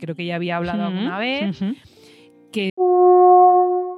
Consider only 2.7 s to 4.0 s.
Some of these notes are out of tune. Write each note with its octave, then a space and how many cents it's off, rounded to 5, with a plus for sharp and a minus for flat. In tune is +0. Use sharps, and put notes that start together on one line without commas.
F#4 -40